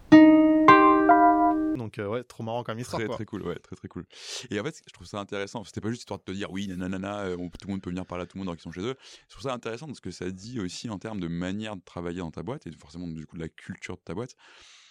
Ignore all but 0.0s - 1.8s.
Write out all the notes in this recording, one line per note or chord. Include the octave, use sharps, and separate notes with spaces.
D#4
G4 C6
F5 B5